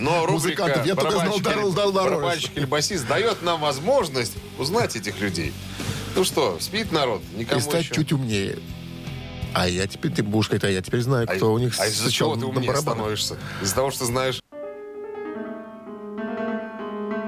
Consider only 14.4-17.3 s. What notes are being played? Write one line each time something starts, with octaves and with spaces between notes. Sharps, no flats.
D4
G#4
G#4
A4
G#4
D#4
A3
A3
G#3
A3
A#3
A3
A3
G#3
A3